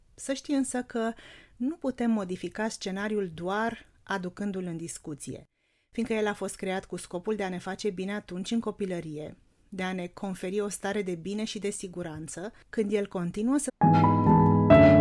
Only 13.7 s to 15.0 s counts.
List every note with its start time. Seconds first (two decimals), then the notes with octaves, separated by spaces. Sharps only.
13.81 G#2 E3 G#3 B3 G#5
14.04 B5
14.26 G#2 E3 G#3 B3 A5
14.70 F#2 D3 A3 C#4 E5